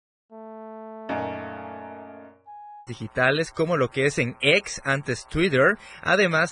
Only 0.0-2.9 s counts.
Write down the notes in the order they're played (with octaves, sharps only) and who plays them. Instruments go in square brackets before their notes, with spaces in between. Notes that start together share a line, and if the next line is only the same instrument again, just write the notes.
[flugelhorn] A3
[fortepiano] F#2 A#2 D#4
[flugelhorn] G#5